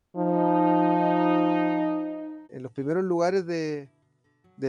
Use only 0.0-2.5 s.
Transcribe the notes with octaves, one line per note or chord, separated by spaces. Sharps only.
F3 D#4